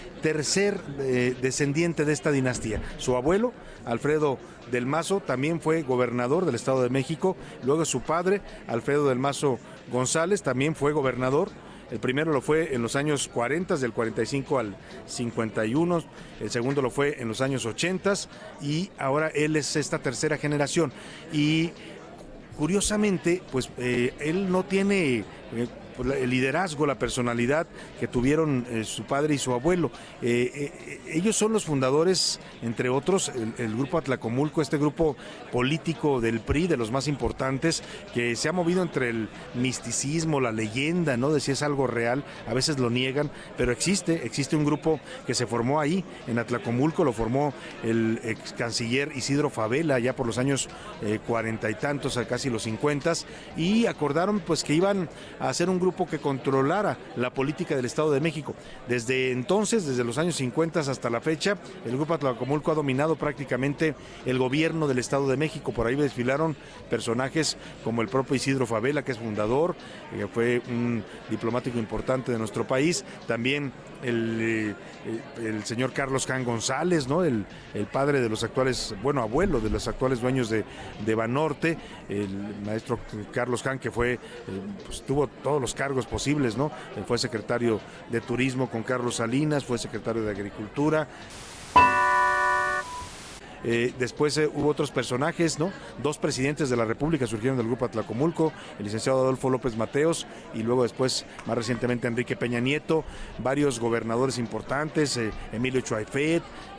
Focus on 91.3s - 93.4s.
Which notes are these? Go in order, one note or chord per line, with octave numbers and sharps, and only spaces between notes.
F#4 D5 B5 E7